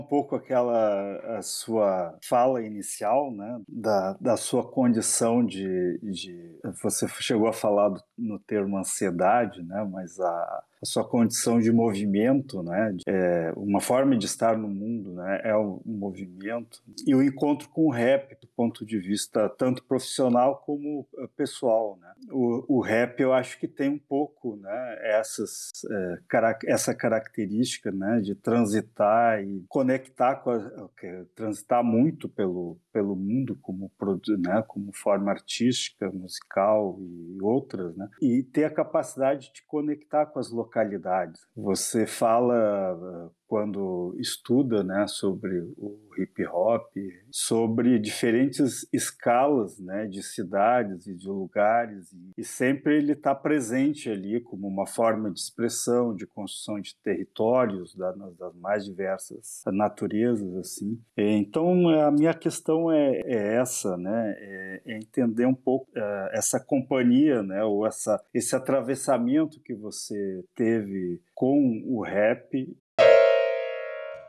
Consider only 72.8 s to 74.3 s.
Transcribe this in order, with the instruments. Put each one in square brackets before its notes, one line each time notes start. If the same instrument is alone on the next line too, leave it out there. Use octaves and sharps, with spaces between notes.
[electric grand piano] A#4 C5 C#5 D#5 E5